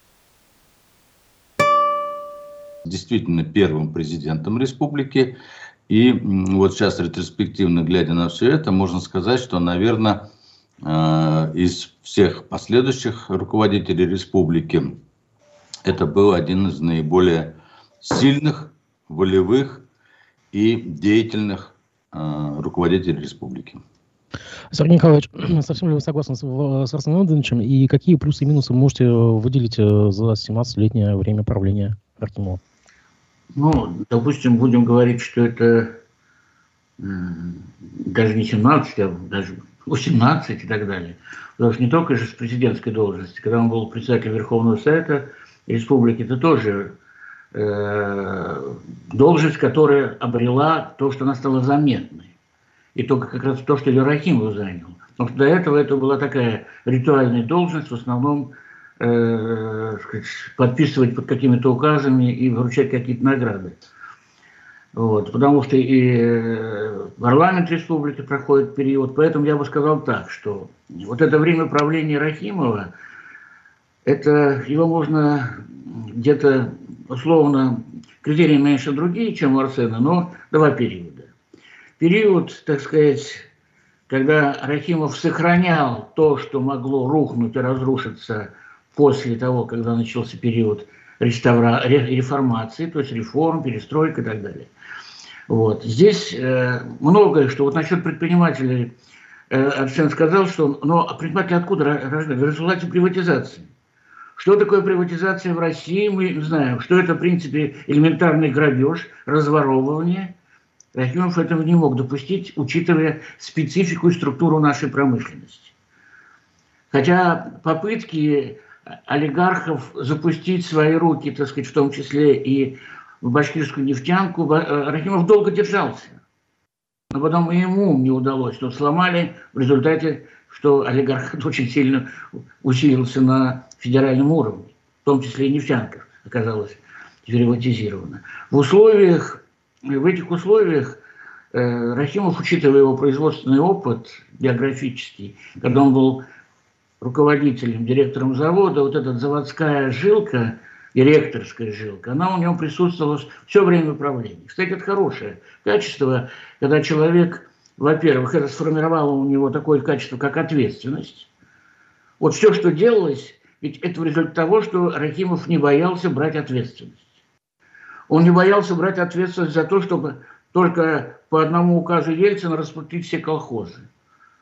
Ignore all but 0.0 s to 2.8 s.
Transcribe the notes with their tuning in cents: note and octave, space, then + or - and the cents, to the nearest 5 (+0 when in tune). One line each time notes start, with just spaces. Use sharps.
D5 -15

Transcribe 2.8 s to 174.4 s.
действительно первым президентом республики. И вот сейчас ретроспективно глядя на все это, можно сказать, что, наверное, из всех последующих руководителей республики это был один из наиболее сильных, волевых и деятельных э, руководителей республики. Сергей Николаевич, совсем ли вы согласны с, с Арсеном Ивановичем? И какие плюсы и минусы можете выделить э, за 17-летнее время правления Архимова? Ну, допустим, будем говорить, что это даже не 17, а даже 18 и так далее. Потому что не только же с президентской должности, когда он был председателем Верховного Совета Республики, это тоже э, должность, которая обрела то, что она стала заметной. И только как раз то, что Ерахимов занял. Потому что до этого это была такая ритуальная должность, в основном э, сказать, подписывать под какими-то указами и вручать какие-то награды. Вот, потому что и э, парламент республики проходит период, поэтому я бы сказал так, что вот это время правления Рахимова, это его можно где-то условно, критерии меньше другие, чем у Арсена, но два периода. Период, так сказать, когда Рахимов сохранял то, что могло рухнуть и разрушиться после того, когда начался период реставра... реформации, то есть реформ, перестройка и так далее– вот. Здесь э, многое, что вот насчет предпринимателей, э, Арсен сказал, что но предприниматели откуда рождаются? В результате приватизации. Что такое приватизация в России, мы знаем. Что это, в принципе, элементарный грабеж, разворовывание. Рахимов этого не мог допустить, учитывая специфику и структуру нашей промышленности. Хотя попытки олигархов запустить свои руки, так сказать, в том числе и в башкирскую нефтянку. Э, Рахимов долго держался. Но потом и ему не удалось. Но сломали в результате, что олигархат очень сильно усилился на федеральном уровне. В том числе и нефтянка оказалась приватизирована. В условиях, в этих условиях э, Рахимов, учитывая его производственный опыт биографический, когда он был руководителем, директором завода, вот эта заводская жилка, директорская жилка, она у него присутствовала все время управления. Кстати, это хорошее качество, когда человек, во-первых, это сформировало у него такое качество, как ответственность. Вот все, что делалось, ведь это в результате того, что Рахимов не боялся брать ответственность. Он не боялся брать ответственность за то, чтобы только по одному указу Ельцина распустить все колхозы.